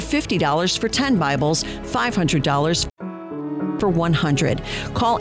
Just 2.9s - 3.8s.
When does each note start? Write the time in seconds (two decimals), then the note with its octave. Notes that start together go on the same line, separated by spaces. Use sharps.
3.00 F#3 E4
3.31 D3
3.46 D#4
3.60 F#3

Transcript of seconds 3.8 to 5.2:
for 100. Call